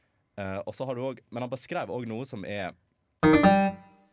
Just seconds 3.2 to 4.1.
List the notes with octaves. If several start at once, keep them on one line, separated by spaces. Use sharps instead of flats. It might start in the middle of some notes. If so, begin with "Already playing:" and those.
D#3
D4
G3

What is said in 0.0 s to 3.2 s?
Uh, og så har du også, men han beskrev òg noe som er